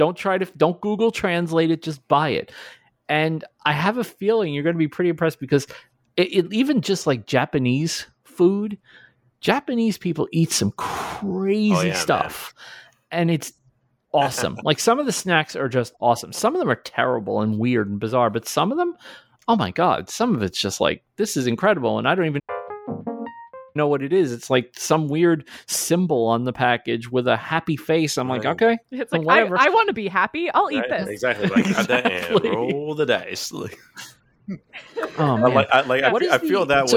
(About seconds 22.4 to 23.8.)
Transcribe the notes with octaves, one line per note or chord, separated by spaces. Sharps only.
G#4 B4 C5 D5 F5
G#4
G#2 D#3 F#3 G#3 A#3 C4
A3 A#3 C#4
A#5
C5